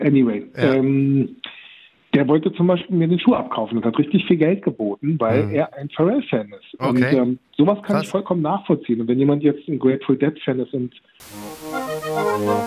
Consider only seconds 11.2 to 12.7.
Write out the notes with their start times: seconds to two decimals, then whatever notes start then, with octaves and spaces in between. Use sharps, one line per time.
11.28 G#2
11.43 D#3
11.58 D#3
11.72 C4 F5
11.87 D#3 D#5
12.02 D#3 D#5
12.16 G#3 F5
12.25 A#4
12.31 G#2 C5
12.45 A#3 C5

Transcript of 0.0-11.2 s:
Anyway, Ja. ähm, der wollte zum Beispiel mir den Schuh abkaufen und hat richtig viel Geld geboten, weil Mhm. er ein Pharrell-Fan ist. Und Okay. ähm, sowas kann Krass. ich vollkommen nachvollziehen. Und wenn jemand jetzt ein Grateful Dead-Fan ist und